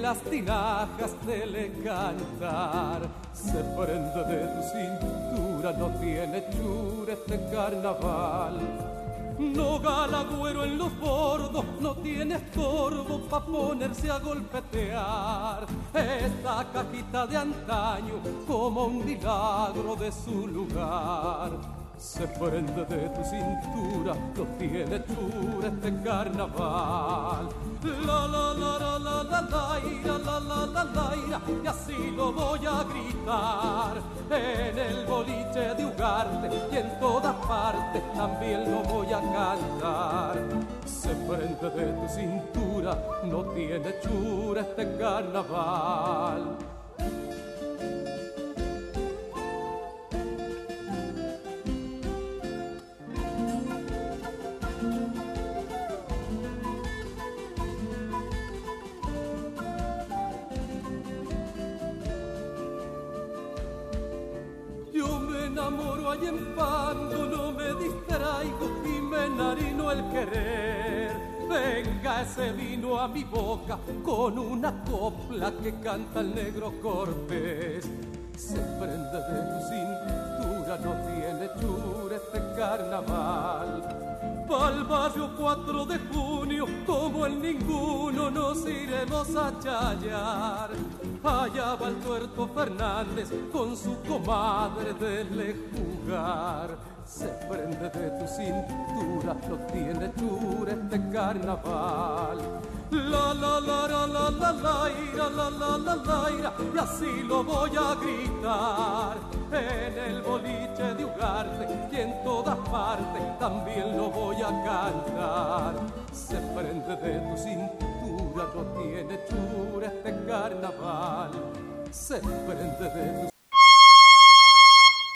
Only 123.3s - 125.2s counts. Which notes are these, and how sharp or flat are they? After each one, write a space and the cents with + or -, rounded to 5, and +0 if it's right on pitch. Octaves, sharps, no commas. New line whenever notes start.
C#6 -45